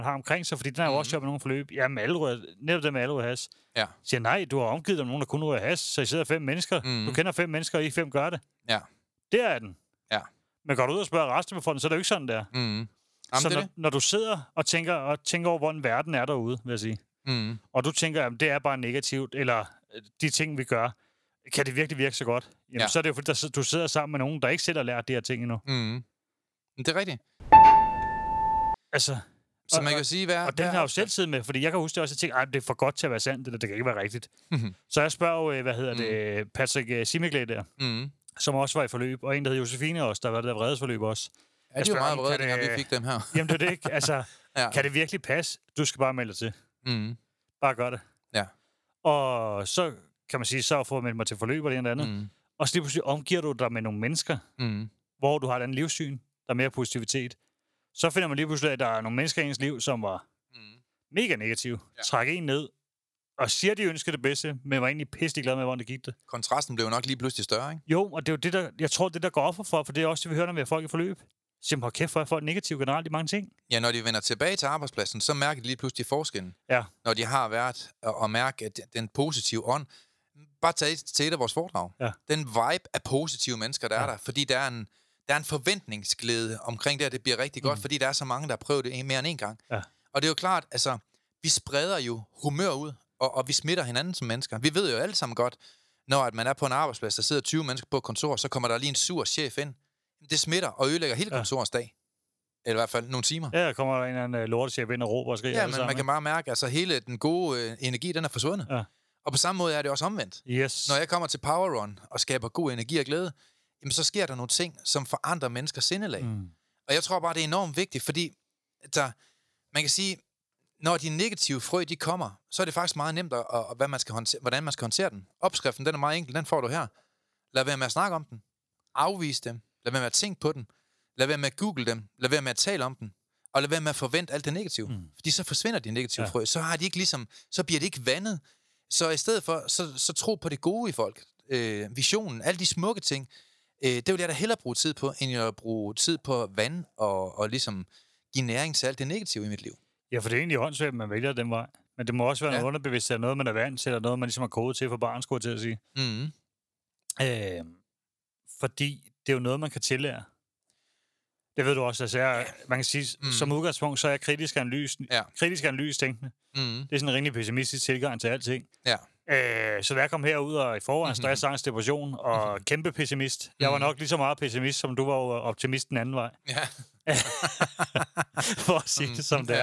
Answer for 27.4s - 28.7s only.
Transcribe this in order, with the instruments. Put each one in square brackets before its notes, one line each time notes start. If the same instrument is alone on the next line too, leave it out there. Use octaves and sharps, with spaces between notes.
[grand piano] A5